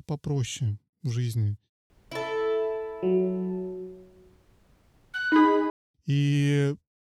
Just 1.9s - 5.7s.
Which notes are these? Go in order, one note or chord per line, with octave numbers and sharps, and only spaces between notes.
E4 A4
F#3
F#6
D#4 G#4 B5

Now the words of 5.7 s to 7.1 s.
И